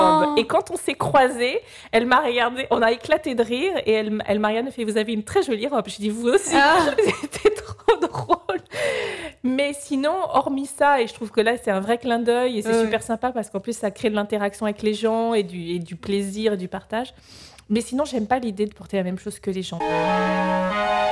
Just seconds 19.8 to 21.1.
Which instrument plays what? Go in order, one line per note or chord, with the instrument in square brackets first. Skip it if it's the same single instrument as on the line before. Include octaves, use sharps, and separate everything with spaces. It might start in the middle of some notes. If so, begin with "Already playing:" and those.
Already playing: [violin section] D#4 A4 D#5 G#5
[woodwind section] E3
F#3
[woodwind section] G#3 [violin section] G#4 D#5 F#5 A5
[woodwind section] G#3